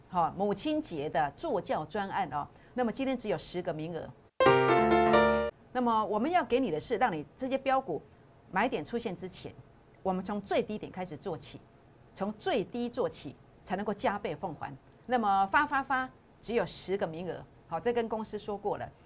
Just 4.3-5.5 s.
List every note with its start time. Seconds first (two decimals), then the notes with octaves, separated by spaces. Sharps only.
4.40 C5
4.46 C3 G4 A#4
4.68 F4 A4
4.77 D2
4.91 F4 A4
5.06 D2
5.13 A#4 D5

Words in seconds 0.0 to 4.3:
好，母亲节的坐教专案哦。那么今天只有十个名额。